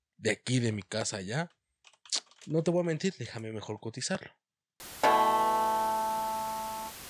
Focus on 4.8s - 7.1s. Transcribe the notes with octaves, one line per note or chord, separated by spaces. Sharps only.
B2 E3 A3